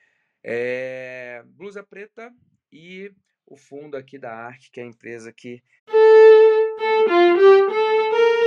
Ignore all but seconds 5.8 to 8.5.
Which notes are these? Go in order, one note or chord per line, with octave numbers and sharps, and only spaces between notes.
A4
A4
F4
G4
A4
A#4